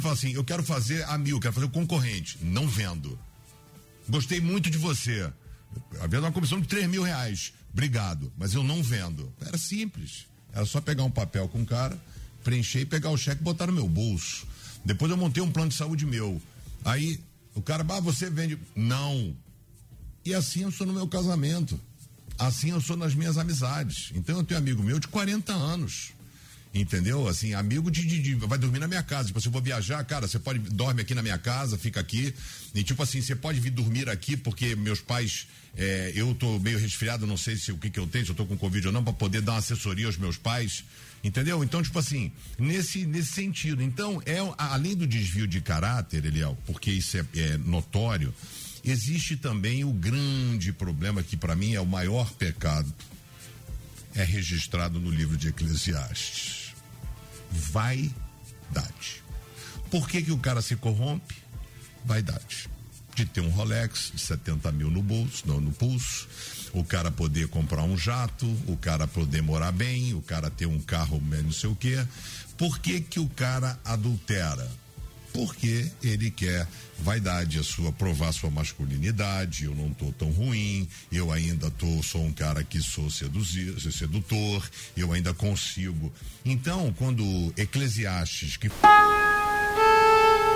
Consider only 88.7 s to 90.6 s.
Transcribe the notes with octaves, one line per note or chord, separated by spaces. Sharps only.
G#4
A4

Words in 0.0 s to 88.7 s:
fala assim: eu quero fazer a mil, quero fazer o concorrente. Não vendo. Gostei muito de você. Havia uma comissão de 3 mil reais. Obrigado. Mas eu não vendo. Era simples. Era só pegar um papel com o cara, preencher e pegar o cheque e botar no meu bolso. Depois eu montei um plano de saúde meu. Aí o cara, ah, você vende. Não. E assim eu sou no meu casamento. Assim eu sou nas minhas amizades. Então eu tenho um amigo meu de 40 anos. Entendeu? Assim, amigo de, de, de, vai dormir na minha casa. Tipo, se eu vou viajar, cara, você pode dorme aqui na minha casa, fica aqui. E tipo assim, você pode vir dormir aqui porque meus pais, é, eu tô meio resfriado, não sei se o que que eu tenho, se eu tô com covid ou não, para poder dar uma assessoria aos meus pais. Entendeu? Então, tipo assim, nesse nesse sentido. Então, é além do desvio de caráter, Eliel, porque isso é, é notório, existe também o grande problema que para mim é o maior pecado é registrado no livro de Eclesiastes vaidade. Por que, que o cara se corrompe? Vaidade. De ter um Rolex de 70 mil no bolso, não no pulso, o cara poder comprar um jato, o cara poder morar bem, o cara ter um carro não sei o quê. Por que, que o cara adultera? Porque ele quer vaidade, a sua provar sua masculinidade, eu não tô tão ruim, eu ainda tô, sou um cara que sou seduzir, sedutor, eu ainda consigo. Então, quando Eclesiastes, que